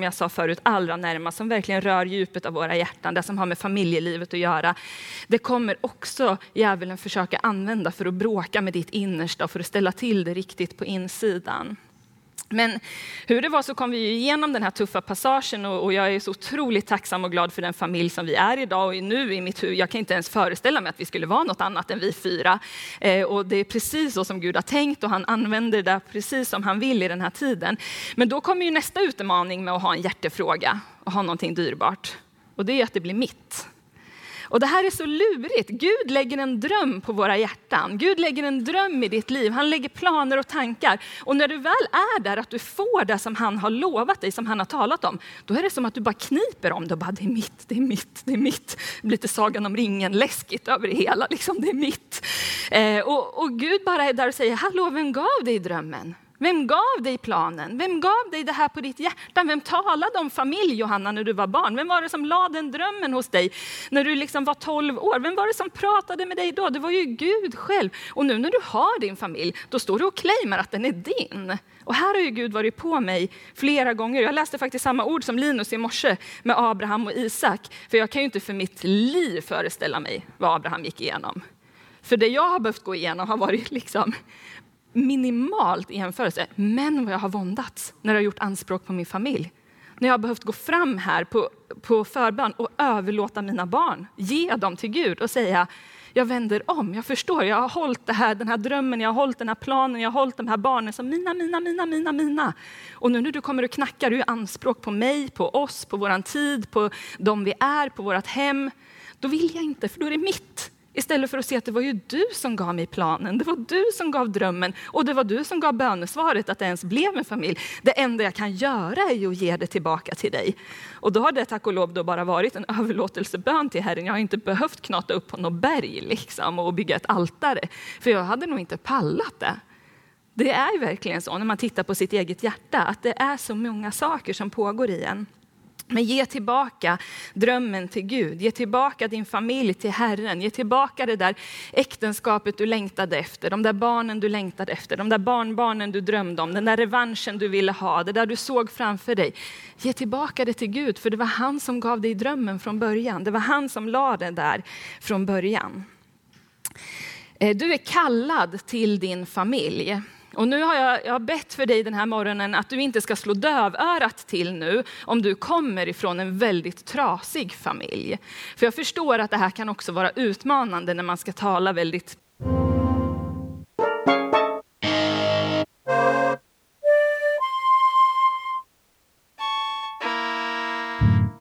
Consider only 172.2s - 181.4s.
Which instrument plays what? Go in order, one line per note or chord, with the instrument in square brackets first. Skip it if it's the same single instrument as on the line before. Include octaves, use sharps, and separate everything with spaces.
[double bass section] E2 G2 D#3 F3 A#3 C4
[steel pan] A4 A#4 D5
C#4 G#4 F5 C#6
A4 D#5 E5 A5 C#6
[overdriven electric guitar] G#2 D#3
[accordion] C#3 A#3 C5
[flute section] D5
C6
[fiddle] A5 C#6
A#3 E4
[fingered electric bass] F#2 A2 D3